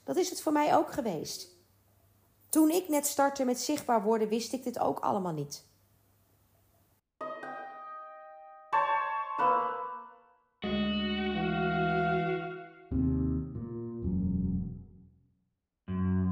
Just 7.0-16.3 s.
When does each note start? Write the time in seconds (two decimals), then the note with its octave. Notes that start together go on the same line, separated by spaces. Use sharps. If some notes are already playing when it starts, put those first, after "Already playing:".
7.21 D#5
7.43 G5
8.73 C5 C#5 A5
9.38 A#3 B4 E6
10.64 D2 G#3 F#4
11.35 E3 F5
12.91 D#2 C3
13.55 A#2
14.02 E1 F#2
15.88 F#2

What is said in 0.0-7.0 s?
Dat is het voor mij ook geweest. Toen ik net startte met zichtbaar worden, wist ik dit ook allemaal niet.